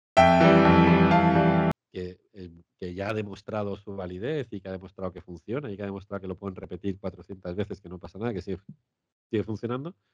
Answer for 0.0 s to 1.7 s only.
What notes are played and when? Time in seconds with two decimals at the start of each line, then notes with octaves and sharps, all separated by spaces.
0.17 F2 E5 G5
0.41 E3 G3
0.65 F2
0.87 E3 G3
1.11 F2 F5 A5
1.35 E3 G3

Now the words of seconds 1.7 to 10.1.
que, eh, que, ya ha demostrado su validez y que ha demostrado que funciona y que ha demostrado que lo pueden repetir 400 veces, que no pasa nada, que sigue, sigue funcionando,